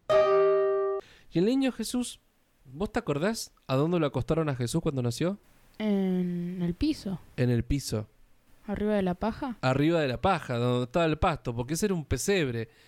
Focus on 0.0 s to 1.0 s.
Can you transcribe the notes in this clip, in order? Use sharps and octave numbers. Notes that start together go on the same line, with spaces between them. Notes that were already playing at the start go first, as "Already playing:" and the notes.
G4 D#5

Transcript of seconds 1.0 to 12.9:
Y el niño Jesús, ¿vos te acordás a dónde lo acostaron a Jesús cuando nació? En el piso. En el piso. ¿Arriba de la paja? Arriba de la paja, donde estaba el pasto, porque ese era un pesebre.